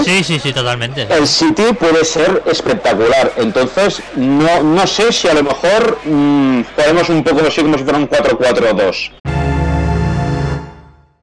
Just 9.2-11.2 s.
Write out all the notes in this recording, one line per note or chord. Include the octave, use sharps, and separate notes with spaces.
A1 D2 C#3 E3 F5 A5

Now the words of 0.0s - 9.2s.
Sí, sí, sí, totalmente. El City puede ser espectacular, entonces no, no sé si a lo mejor mm, podemos un poco así como si fuera un 4-4-2.